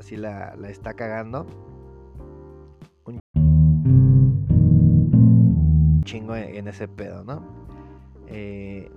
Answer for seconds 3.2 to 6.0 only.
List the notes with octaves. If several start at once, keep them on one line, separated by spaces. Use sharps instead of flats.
D#2
G1 C3
G1 F2 A#2 D#3
A#2 F3 A3 C4
D#2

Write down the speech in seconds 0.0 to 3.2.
sí la, está cagando. Un